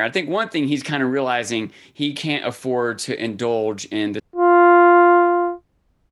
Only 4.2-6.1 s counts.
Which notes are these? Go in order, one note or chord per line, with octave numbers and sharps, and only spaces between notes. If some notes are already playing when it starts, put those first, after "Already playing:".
F4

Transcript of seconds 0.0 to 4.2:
I think one thing he's kind of realizing he can't afford to indulge in the